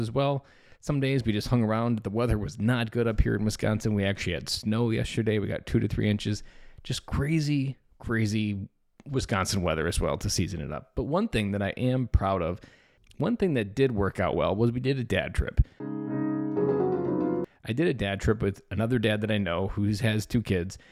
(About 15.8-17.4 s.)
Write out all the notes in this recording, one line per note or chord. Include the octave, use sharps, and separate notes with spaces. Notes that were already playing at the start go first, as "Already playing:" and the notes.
Already playing: C#3 G#3 D#4 G#4
C#3 G#3 D#4
F2 C#3 F#3 B3 G#4
G#4
F#4
F4
F2 C#3 F#3 B3 D#4
F4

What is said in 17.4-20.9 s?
I did a dad trip with another dad that I know who has two kids,